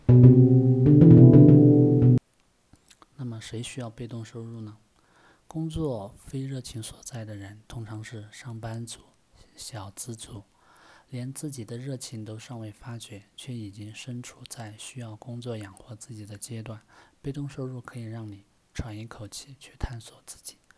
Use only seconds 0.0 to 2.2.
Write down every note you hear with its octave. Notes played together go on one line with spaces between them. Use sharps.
B2
C3
D3
E3
B2
C3
D3
D3
B2